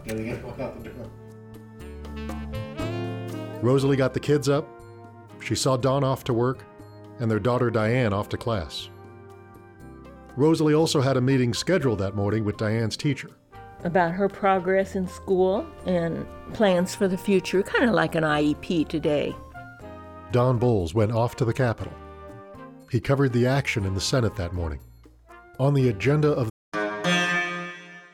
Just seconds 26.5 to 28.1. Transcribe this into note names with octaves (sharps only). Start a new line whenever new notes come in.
G#2
F3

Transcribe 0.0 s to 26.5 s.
getting everyone out the door. Rosalie got the kids up, she saw Don off to work, and their daughter Diane off to class. Rosalie also had a meeting scheduled that morning with Diane's teacher. About her progress in school and plans for the future, kind of like an IEP today. Don Bolles went off to the Capitol. He covered the action in the Senate that morning. On the agenda of